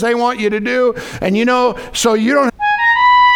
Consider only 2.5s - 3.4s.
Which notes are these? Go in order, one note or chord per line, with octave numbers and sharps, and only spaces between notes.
G#5
A#5
B5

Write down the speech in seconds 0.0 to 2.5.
they want you to do. And, you know, so you don't